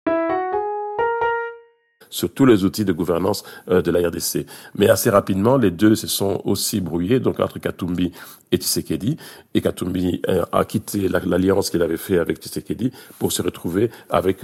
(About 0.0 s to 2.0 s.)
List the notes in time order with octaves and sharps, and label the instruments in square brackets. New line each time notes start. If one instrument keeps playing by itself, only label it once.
[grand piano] E4 E5
F#4 F#5
G#4 G#5
A#4 A#5
A#4 A#5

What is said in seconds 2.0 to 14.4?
sur tous les outils de gouvernance euh, de la RDC. Mais assez rapidement, les deux se sont aussi brouillés, donc entre Katumbi et Tshisekedi, et Katumbi euh, a quitté l'alliance qu'il avait fait avec Tshisekedi pour se retrouver avec